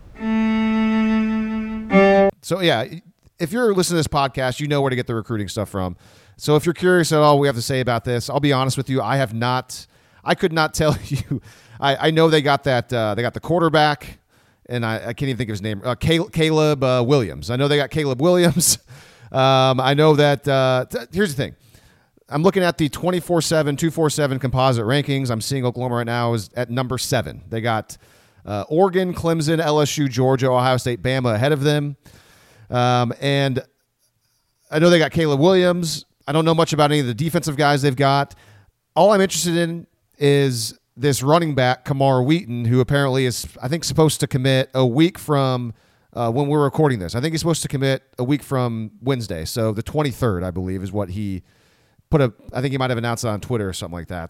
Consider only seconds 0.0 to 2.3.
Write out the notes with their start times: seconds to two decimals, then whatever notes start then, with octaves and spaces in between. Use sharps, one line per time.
0.19 A3
1.90 G3